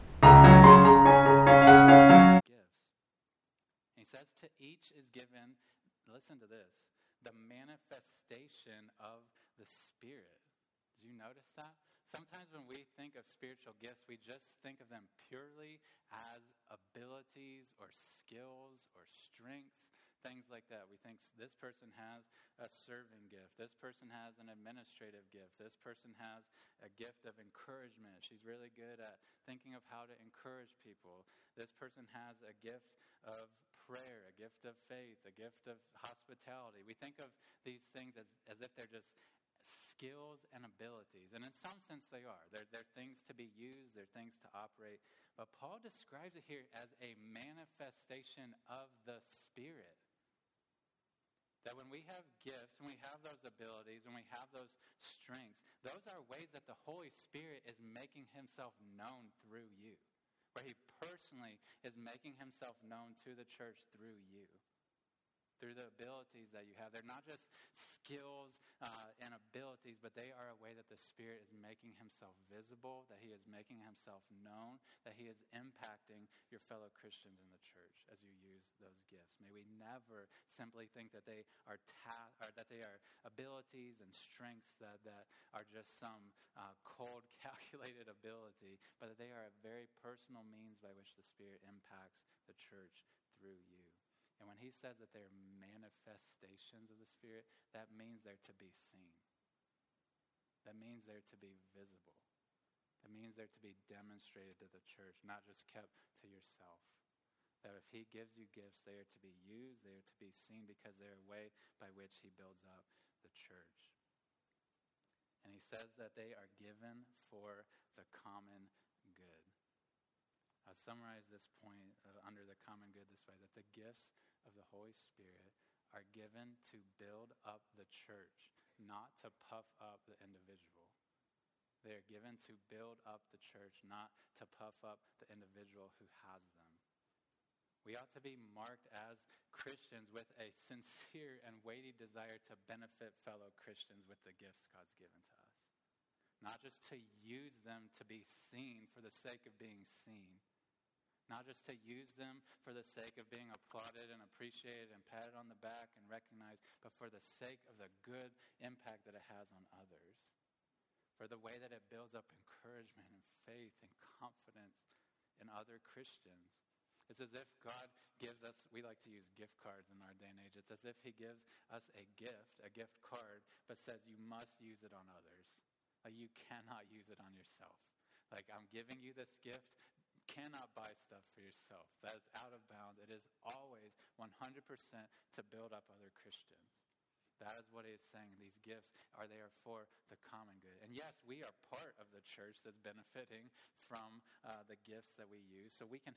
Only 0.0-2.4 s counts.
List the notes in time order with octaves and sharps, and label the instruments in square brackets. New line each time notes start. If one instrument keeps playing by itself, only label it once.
[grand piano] C#2 A#5
F#3 A#5
C#3 C6
C#3 A#5
C#4 G#5
C#3 A#5
C#4 F5
F5
C#3 F#5
C#4 F5
F#3 F5